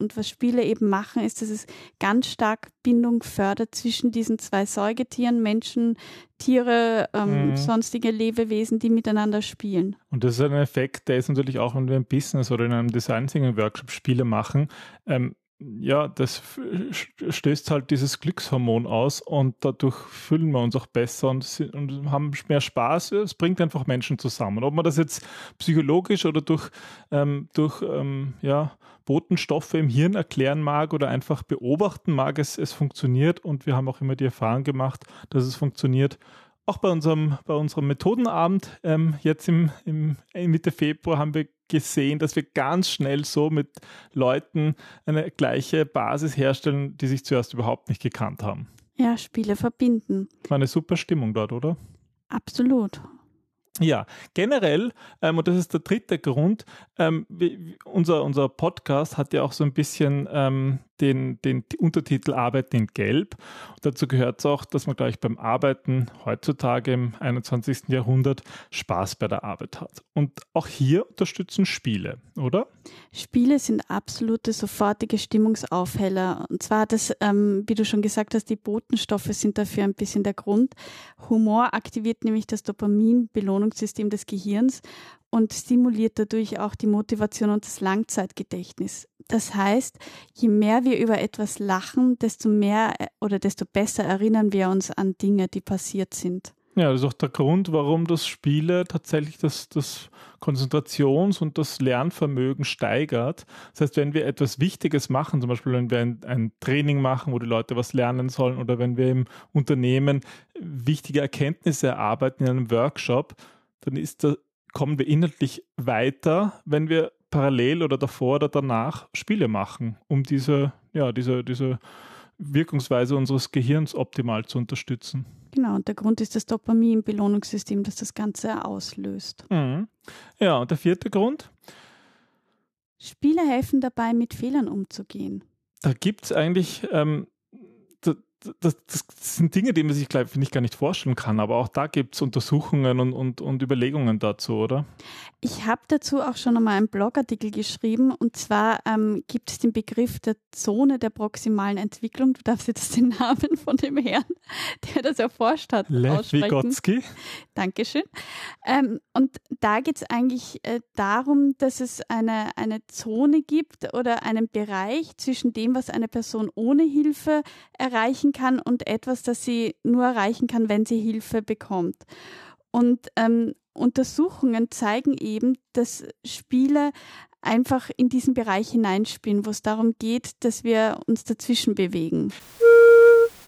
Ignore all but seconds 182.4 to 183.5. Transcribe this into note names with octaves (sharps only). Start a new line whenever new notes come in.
A#4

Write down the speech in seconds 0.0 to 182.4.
Und was Spiele eben machen, ist, dass es ganz stark Bindung fördert zwischen diesen zwei Säugetieren, Menschen, Tiere, ähm, mhm. sonstige Lebewesen, die miteinander spielen. Und das ist ein Effekt, der ist natürlich auch, wenn wir im Business oder in einem Design Thinking Workshop Spiele machen, ähm, ja, das stößt halt dieses Glückshormon aus und dadurch fühlen wir uns auch besser und, und, haben mehr Spaß. Es bringt einfach Menschen zusammen. Ob man das jetzt psychologisch oder durch, ähm, durch ähm, ja, Botenstoffe im Hirn erklären mag oder einfach beobachten mag, es, es funktioniert und wir haben auch immer die Erfahrung gemacht, dass es funktioniert. Auch bei unserem, bei unserem Methodenabend ähm, jetzt im, im Mitte Februar haben wir gesehen, dass wir ganz schnell so mit Leuten eine gleiche Basis herstellen, die sich zuerst überhaupt nicht gekannt haben. Ja, Spiele verbinden. War eine super Stimmung dort, oder? Absolut. Ja, generell, ähm, und das ist der dritte Grund, ähm, unser, unser Podcast hat ja auch so ein bisschen ähm, den, den Untertitel Arbeiten in Gelb. Und dazu gehört es auch, dass man gleich beim Arbeiten heutzutage im 21. Jahrhundert Spaß bei der Arbeit hat. Und auch hier unterstützen Spiele, oder? Spiele sind absolute sofortige Stimmungsaufheller. Und zwar das, ähm, wie du schon gesagt hast, die Botenstoffe sind dafür ein bisschen der Grund. Humor aktiviert nämlich das Dopamin-Belohnungssystem des Gehirns und stimuliert dadurch auch die Motivation und das Langzeitgedächtnis. Das heißt, je mehr wir über etwas lachen, desto mehr äh, oder desto besser erinnern wir uns an Dinge, die passiert sind. Ja, das ist auch der Grund, warum das Spiele tatsächlich das, das Konzentrations- und das Lernvermögen steigert. Das heißt, wenn wir etwas Wichtiges machen, zum Beispiel wenn wir ein, ein Training machen, wo die Leute was lernen sollen oder wenn wir im Unternehmen wichtige Erkenntnisse erarbeiten in einem Workshop, dann ist da, kommen wir inhaltlich weiter, wenn wir parallel oder davor oder danach Spiele machen, um diese, ja, diese, diese Wirkungsweise unseres Gehirns optimal zu unterstützen. Genau, und der Grund ist das Dopamin-Belohnungssystem, das das Ganze auslöst. Mhm. Ja, und der vierte Grund? Spiele helfen dabei, mit Fehlern umzugehen. Da gibt's eigentlich ähm, das, das sind Dinge, die man sich, glaube ich, gar nicht vorstellen kann. Aber auch da gibt es Untersuchungen und, und, und Überlegungen dazu, oder? Ich habe dazu auch schon einmal einen Blogartikel geschrieben. Und zwar ähm, gibt es den Begriff der Zone der proximalen Entwicklung. Du darfst jetzt den Namen von dem Herrn, der das erforscht hat, Lev Vygotsky. Dankeschön. Ähm, und da geht es eigentlich äh, darum, dass es eine, eine Zone gibt oder einen Bereich zwischen dem, was eine Person ohne Hilfe erreichen kann und etwas, das sie nur erreichen kann, wenn sie Hilfe bekommt. Und ähm, Untersuchungen zeigen eben, dass Spiele einfach in diesen Bereich hineinspielen, wo es darum geht, dass wir uns dazwischen bewegen.